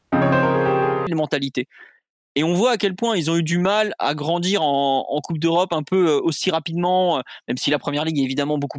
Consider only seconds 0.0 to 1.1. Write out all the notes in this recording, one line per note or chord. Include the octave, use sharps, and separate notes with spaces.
C#3 F3 C4 D#4
C#5
C5
A#4
G#4
G4
G#4